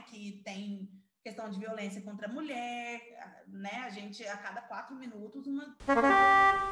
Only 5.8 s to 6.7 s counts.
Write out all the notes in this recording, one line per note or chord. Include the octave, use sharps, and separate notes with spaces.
C#4
A#3
C#4
G4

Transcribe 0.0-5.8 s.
que tem questão de violência contra a mulher, né, a gente, a cada quatro minutos, uma